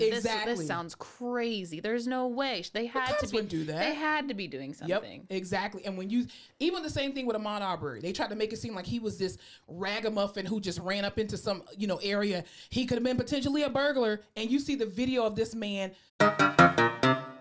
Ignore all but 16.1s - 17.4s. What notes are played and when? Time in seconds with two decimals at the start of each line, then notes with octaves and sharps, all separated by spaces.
16.20 G#2 G#3
16.39 G2 G3
16.59 F2 F3
16.78 A#2
17.03 C3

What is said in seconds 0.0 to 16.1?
This, Exactly. this sounds crazy. There's no way they had cops to be. do that. They had to be doing something. Yep, exactly. And when you even the same thing with Ahmaud Arbery, they tried to make it seem like he was this ragamuffin who just ran up into some you know area. He could have been potentially a burglar, and you see the video of this man